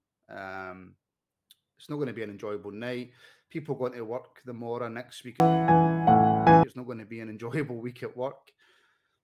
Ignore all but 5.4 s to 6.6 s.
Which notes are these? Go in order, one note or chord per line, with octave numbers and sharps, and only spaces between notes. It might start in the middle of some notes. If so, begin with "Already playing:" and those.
Already playing: E3 F#5
E3 G#5
A2 F#5
E3 G#5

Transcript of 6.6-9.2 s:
It's not going to be an enjoyable week at work.